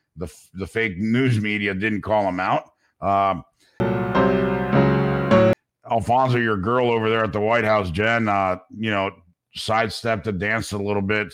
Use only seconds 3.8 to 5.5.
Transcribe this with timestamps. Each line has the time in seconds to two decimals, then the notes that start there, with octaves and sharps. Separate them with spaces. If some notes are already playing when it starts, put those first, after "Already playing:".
Already playing: C2 A#2 F#3 A4
4.15 C2 C3 F#3 C5
4.72 C#2 C#3 F#3
5.31 A2 F#3 C#5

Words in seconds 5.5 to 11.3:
Alfonso, your girl over there at the White House, Jen, uh, you know, sidestepped and danced a little bit.